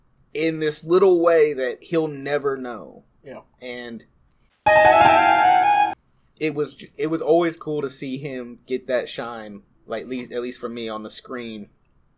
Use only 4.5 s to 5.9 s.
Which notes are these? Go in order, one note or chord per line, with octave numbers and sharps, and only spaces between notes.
D#5 G#5
A5
F#5 G#5
E5
F5 G#5
E5 G5 A5
F5
F#5
G#5